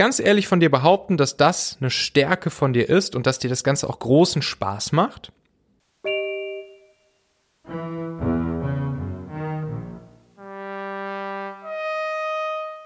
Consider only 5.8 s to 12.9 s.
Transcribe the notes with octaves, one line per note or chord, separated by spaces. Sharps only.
G4 D#5 D7 F7
E3
E2
C#3
F#2
D#3
A#1
G3
D#5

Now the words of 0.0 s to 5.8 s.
ganz ehrlich von dir behaupten, dass das eine Stärke von dir ist und dass dir das Ganze auch großen Spaß macht?